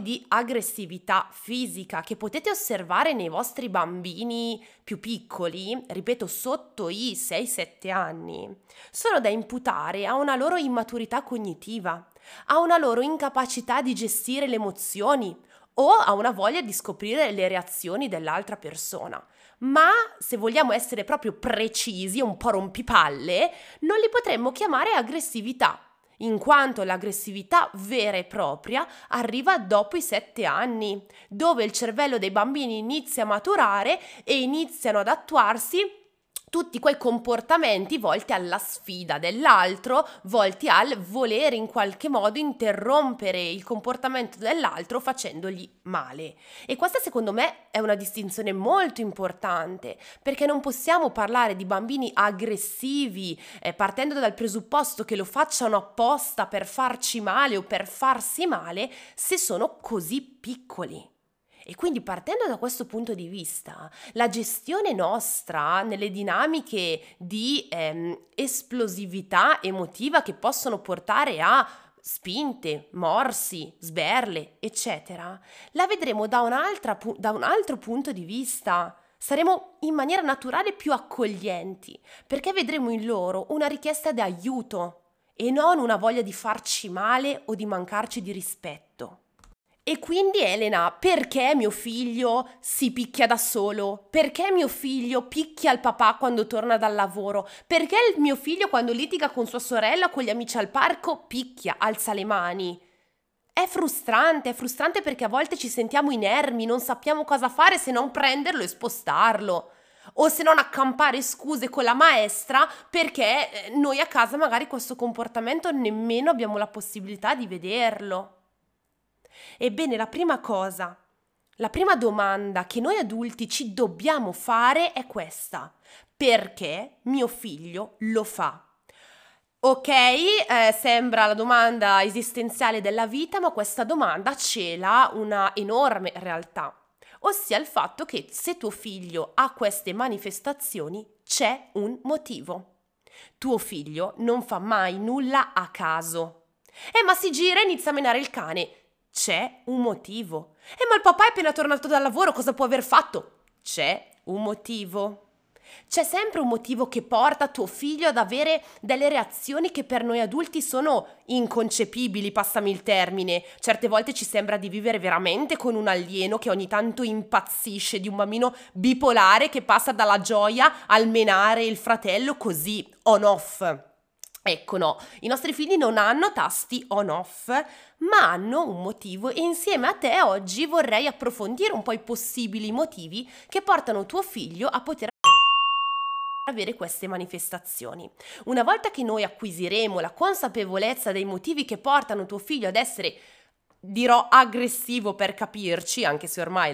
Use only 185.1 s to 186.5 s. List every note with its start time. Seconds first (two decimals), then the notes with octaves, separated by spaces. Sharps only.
185.24 C#6 F7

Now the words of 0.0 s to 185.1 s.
di aggressività fisica che potete osservare nei vostri bambini più piccoli, ripeto sotto i 6-7 anni, sono da imputare a una loro immaturità cognitiva, a una loro incapacità di gestire le emozioni o a una voglia di scoprire le reazioni dell'altra persona. Ma se vogliamo essere proprio precisi, un po' rompipalle, non li potremmo chiamare aggressività in quanto l'aggressività vera e propria arriva dopo i sette anni, dove il cervello dei bambini inizia a maturare e iniziano ad attuarsi tutti quei comportamenti volti alla sfida dell'altro, volti al volere in qualche modo interrompere il comportamento dell'altro facendogli male. E questa secondo me è una distinzione molto importante, perché non possiamo parlare di bambini aggressivi eh, partendo dal presupposto che lo facciano apposta per farci male o per farsi male se sono così piccoli. E quindi partendo da questo punto di vista, la gestione nostra nelle dinamiche di ehm, esplosività emotiva che possono portare a spinte, morsi, sberle, eccetera, la vedremo da, da un altro punto di vista. Saremo in maniera naturale più accoglienti, perché vedremo in loro una richiesta di aiuto e non una voglia di farci male o di mancarci di rispetto. E quindi Elena, perché mio figlio si picchia da solo? Perché mio figlio picchia il papà quando torna dal lavoro? Perché il mio figlio quando litiga con sua sorella o con gli amici al parco picchia, alza le mani? È frustrante, è frustrante perché a volte ci sentiamo inermi, non sappiamo cosa fare se non prenderlo e spostarlo. O se non accampare scuse con la maestra perché eh, noi a casa magari questo comportamento nemmeno abbiamo la possibilità di vederlo. Ebbene, la prima cosa, la prima domanda che noi adulti ci dobbiamo fare è questa. Perché mio figlio lo fa? Ok, eh, sembra la domanda esistenziale della vita, ma questa domanda cela una enorme realtà, ossia il fatto che se tuo figlio ha queste manifestazioni c'è un motivo. Tuo figlio non fa mai nulla a caso. Eh, ma si gira e inizia a menare il cane C'è un motivo. Eh, ma il papà è appena tornato dal lavoro, cosa può aver fatto? C'è un motivo. C'è sempre un motivo che porta tuo figlio ad avere delle reazioni che per noi adulti sono inconcepibili, passami il termine. Certe volte ci sembra di vivere veramente con un alieno che ogni tanto impazzisce, di un bambino bipolare che passa dalla gioia al menare il fratello così on-off. Ecco no, i nostri figli non hanno tasti on-off, ma hanno un motivo e insieme a te oggi vorrei approfondire un po' i possibili motivi che portano tuo figlio a poter